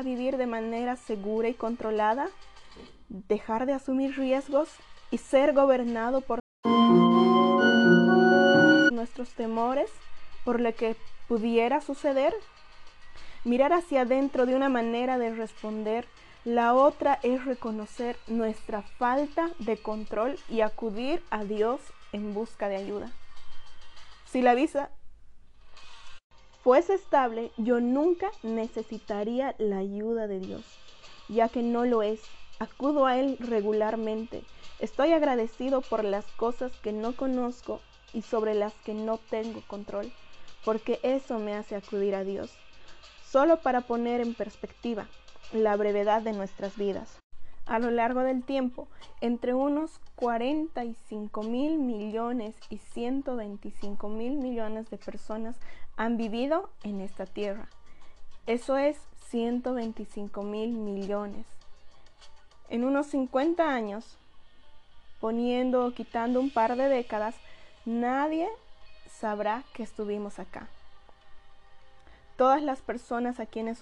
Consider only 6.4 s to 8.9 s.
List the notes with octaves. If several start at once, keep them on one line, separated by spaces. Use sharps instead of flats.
A#3 C6
F3
F#4 C6
C#4
A#3 F#6
F3
F#4 F#6
C#4
D#3